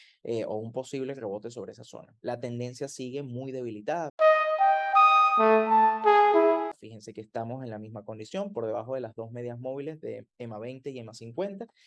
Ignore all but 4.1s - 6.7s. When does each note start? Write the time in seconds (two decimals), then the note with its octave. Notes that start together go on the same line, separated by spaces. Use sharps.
4.20 D#5
4.59 G5
4.95 D#6
5.38 A3
5.68 A5
6.05 G#4
6.34 E4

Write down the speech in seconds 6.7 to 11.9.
Fíjense que estamos en la misma condición por debajo de las dos medias móviles de EMA 20 y EMA 50